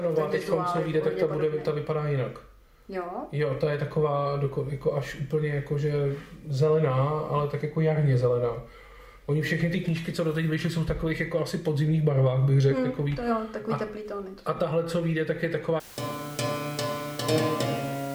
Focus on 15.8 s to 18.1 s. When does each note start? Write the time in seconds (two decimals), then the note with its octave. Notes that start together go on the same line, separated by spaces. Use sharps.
15.98 D3
16.39 D3
16.79 D3
17.19 D3
17.28 D#3
17.38 D3
17.60 C#3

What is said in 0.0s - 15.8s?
nová teď co je vyjde, tak ta, bude, ta vypadá jinak. Jo? Jo, ta je taková doko, jako až úplně jakože zelená, ale tak jako jarně zelená. Oni všechny ty knížky, co doteď vyšly, jsou v takových jako asi podzimních barvách, bych řekl. Hm, takový. to jo, takový A- teplý tóny. A tahle, co vyjde, tak je taková